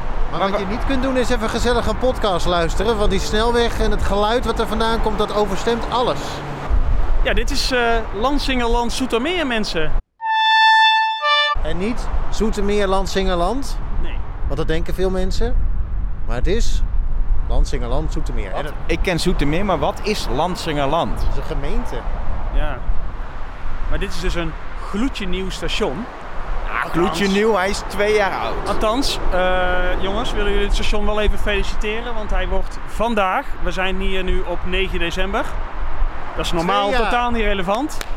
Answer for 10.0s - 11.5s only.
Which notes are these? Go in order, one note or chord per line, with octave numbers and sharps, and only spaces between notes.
A5
D5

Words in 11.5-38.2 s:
En niet Zoetermeer, Landsingerland. Nee. Want dat denken veel mensen. Maar het is Landsingerland, Zoetermeer. Het Ik ken Zoetermeer, maar wat is Lansingerland? is een gemeente. Ja. Maar dit is dus een gloedje nieuw station. Gloedje nieuw, hij is twee jaar oud. Althans, eh, jongens, willen jullie het station wel even feliciteren? Want hij wordt vandaag, we zijn hier nu op 9 december. Dat is normaal jaar. totaal niet relevant.